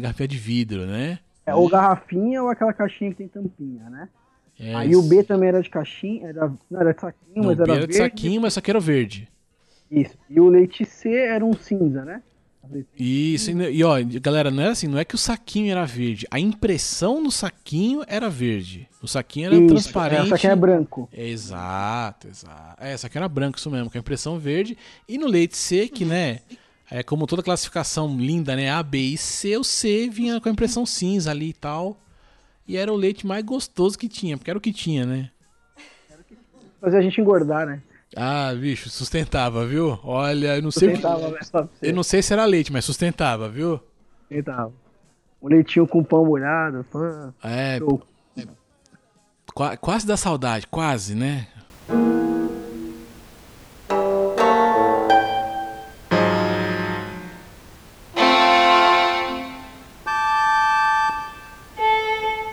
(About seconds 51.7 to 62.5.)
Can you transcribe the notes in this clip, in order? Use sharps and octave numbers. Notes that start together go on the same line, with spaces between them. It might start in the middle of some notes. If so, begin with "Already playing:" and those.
E3 G#3 A#3 B3
E3 G3
F#3 A3 A#3 C#5
A2
G5
G#2 F3 F#3 G#4 D#5
A3 C4 F4
A5 D6 G6
A4